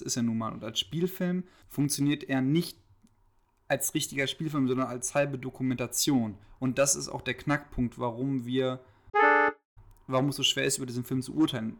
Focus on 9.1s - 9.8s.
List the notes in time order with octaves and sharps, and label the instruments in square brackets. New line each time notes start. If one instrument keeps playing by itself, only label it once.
[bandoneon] G#4
A4
D4